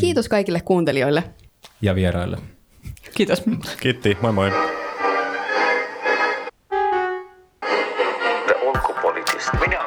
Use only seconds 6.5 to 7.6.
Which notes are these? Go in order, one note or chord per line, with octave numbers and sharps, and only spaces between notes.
G4 G#4
F#4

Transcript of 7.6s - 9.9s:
Minä